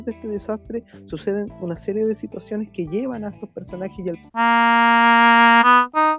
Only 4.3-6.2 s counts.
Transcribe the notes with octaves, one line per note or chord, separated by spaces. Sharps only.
A#3
B3
D#4